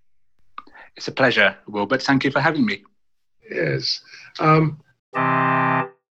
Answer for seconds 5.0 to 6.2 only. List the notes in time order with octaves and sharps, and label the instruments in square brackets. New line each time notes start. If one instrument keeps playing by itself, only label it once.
[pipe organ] C3 E3 C4 G4 D#5 A5